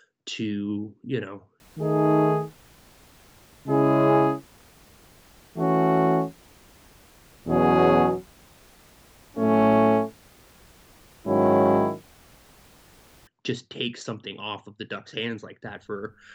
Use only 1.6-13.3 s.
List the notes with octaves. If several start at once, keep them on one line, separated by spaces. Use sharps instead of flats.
D#3 A3 D#4 G#4
C#3 G#3 C#4 E4 G#4
E3 A3 C#4 F#4
E2 B2 F#3 C#4 G#4
A2 F#3 A3 C#4
G#2 D#3 F#3 C#4 E4